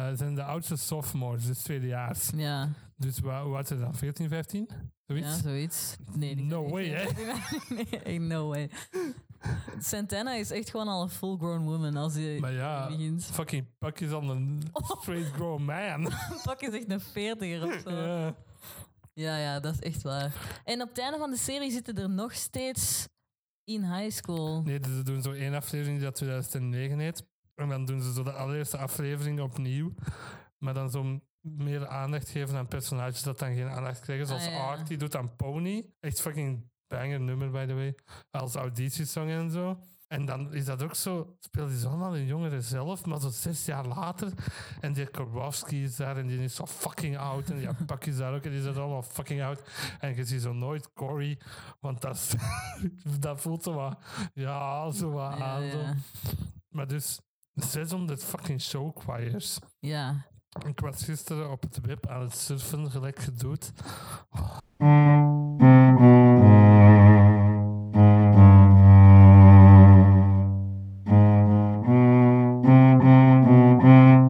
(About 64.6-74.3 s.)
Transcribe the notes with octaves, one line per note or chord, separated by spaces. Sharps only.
D3
C3
B2
G#2
G#2
G2
G2
G#2
G#2
B2
C3
C3
B2
C3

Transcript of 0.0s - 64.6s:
zijn de oudste sophomores, dus tweedejaars. ja, Dus wa- hoe oud zijn ze dan? 14, 15? Zoiets? ja, zoiets. Nee, No way, echt- nee, no way. Santana is echt gewoon al een full-grown woman als hij Maar ja, begint. fucking Puck is al een straight grown man. Pak is echt een veertiger of zo. ja. Ja, ja, dat is echt waar. En op het einde van de serie zitten er nog steeds in high school. Nee, ze doen zo één aflevering die dat 2009 heet. En dan doen ze zo de allereerste aflevering opnieuw. Maar dan zo meer aandacht geven aan personages dat dan geen aandacht krijgen. Zoals Ah, ja. Art, die doet aan Pony. Echt fucking banger nummer, by the way. Als auditiesong en zo. En dan is dat ook zo, speelt hij zo allemaal een jongere zelf, maar zo zes jaar later. En die Korowski is daar en die is zo fucking oud. En die Pak is daar ook en die is er allemaal fucking oud. En je ziet zo nooit Cory, want dat, is, dat voelt zo wat, ja, zo wat Ja, aan. Zo. ja. Maar dus 600 fucking show choirs. ja. Ik was gisteren op het web aan het surfen, gelijk gedoet.